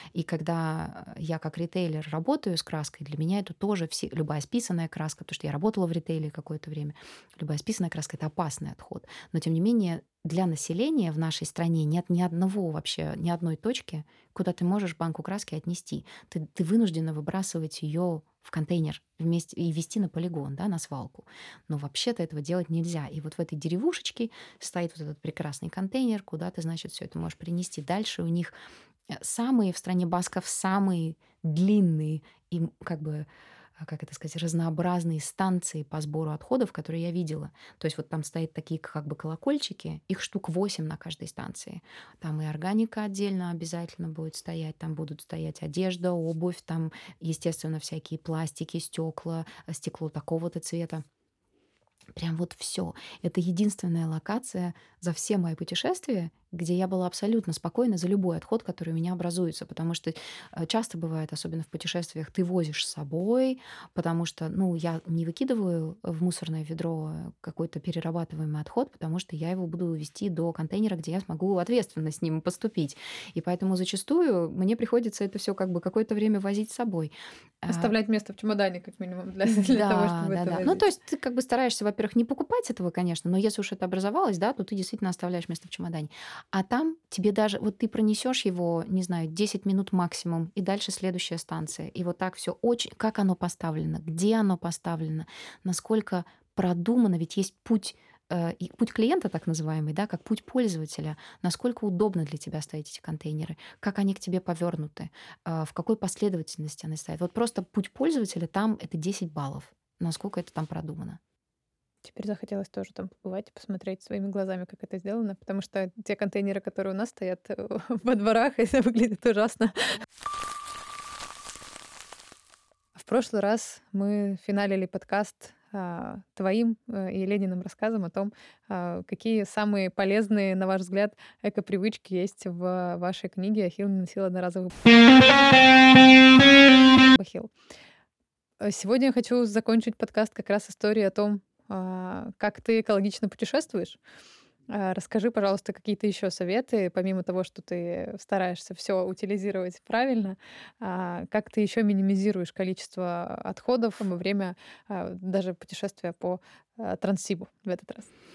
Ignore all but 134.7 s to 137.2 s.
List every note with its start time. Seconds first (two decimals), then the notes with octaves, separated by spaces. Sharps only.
134.87 A#3
135.08 C4
135.21 C4
135.29 C#4
135.52 C4
135.95 C4
136.39 C#4
136.68 C4
136.98 C4